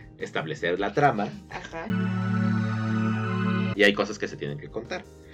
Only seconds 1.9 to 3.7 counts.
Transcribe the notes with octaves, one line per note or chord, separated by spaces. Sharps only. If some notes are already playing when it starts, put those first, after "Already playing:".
Already playing: A2 F#3 A3 E6 F#6
D#6
C6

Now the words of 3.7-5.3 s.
y hay cosas que se tienen que contar.